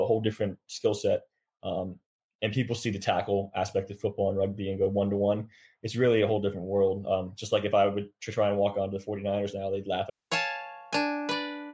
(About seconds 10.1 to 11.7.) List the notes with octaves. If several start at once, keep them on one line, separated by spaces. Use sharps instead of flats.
C#5 F5 G#5 A5
D4 G#5
B4 D5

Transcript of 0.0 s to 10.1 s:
a whole different skill set. Um, and people see the tackle aspect of football and rugby and go one to one. It's really a whole different world. Um, just like if I would try and walk onto the 49ers now, they'd laugh